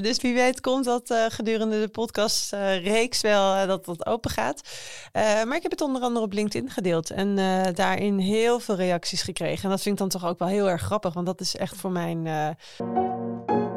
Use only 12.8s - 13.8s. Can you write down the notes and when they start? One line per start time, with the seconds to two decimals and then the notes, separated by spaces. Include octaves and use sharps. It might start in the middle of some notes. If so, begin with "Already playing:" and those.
Already playing: A#2 F#3 A#3
12.96 F#4 F#5
13.49 A#2 F#3 A#3 G#4 G#5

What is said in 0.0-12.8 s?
Dus wie weet komt dat eh, gedurende de podcast eh, reeks wel dat dat open gaat. Maar ik heb het onder andere op LinkedIn gedeeld. En daarin heel veel reacties gekregen. En dat vind ik dan toch ook wel heel erg grappig. Want dat is echt voor mijn...